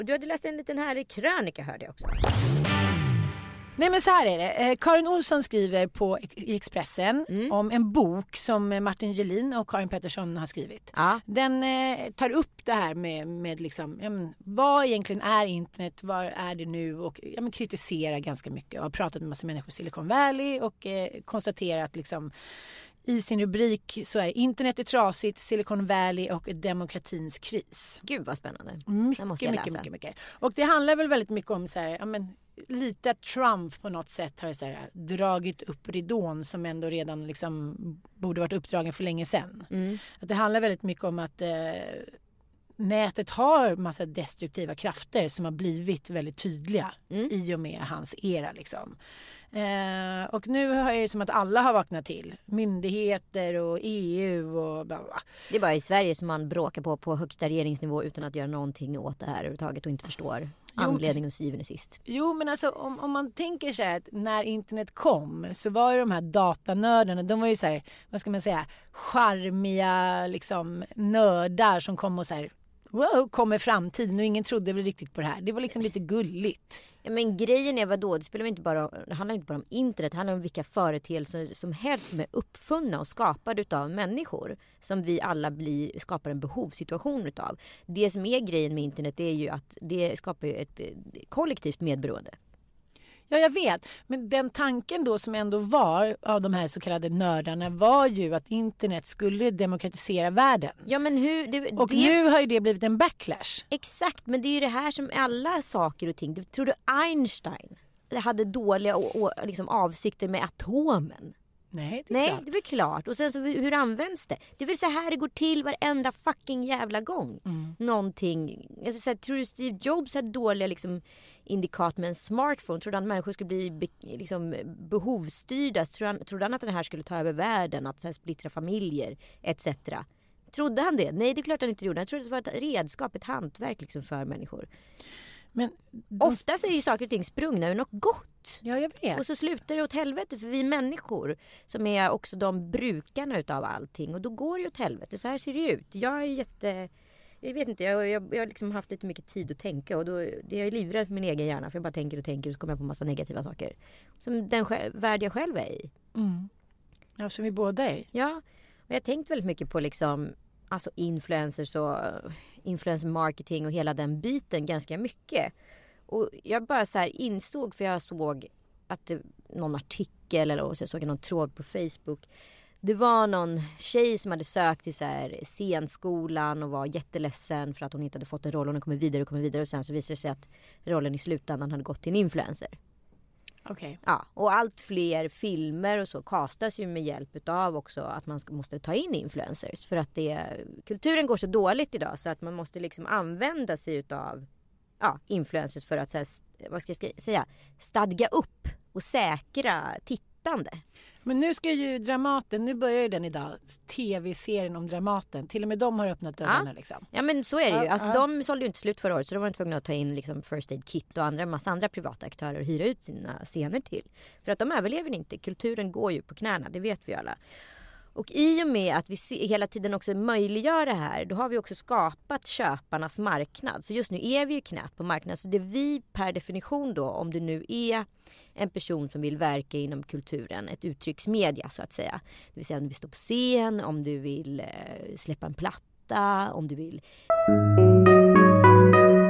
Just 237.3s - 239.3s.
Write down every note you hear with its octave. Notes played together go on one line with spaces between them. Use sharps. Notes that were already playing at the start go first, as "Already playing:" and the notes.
Already playing: E5
G#2
F#3
F#3 D#5
G#2 C#5
F#3 B4
F#3 D#5